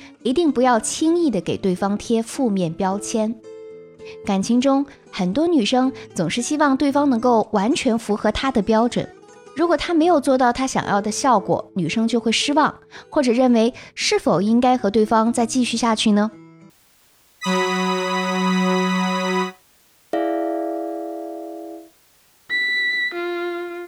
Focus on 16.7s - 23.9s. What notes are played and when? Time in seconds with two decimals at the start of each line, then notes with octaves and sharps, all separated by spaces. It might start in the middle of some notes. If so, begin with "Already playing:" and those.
17.41 F#3 B5 D#6 B6
20.13 E4 G#4 D5 E5 F5
22.51 B6
23.14 F4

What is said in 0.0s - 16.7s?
一定不要轻易的给对方贴负面标签。感情中，很多女生总是希望对方能够完全符合她的标准，如果他没有做到她想要的效果，女生就会失望，或者认为是否应该和对方再继续下去呢？